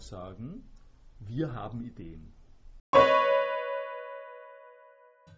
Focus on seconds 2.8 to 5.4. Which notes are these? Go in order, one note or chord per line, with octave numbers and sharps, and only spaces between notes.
B4 C#5 D#5 C#6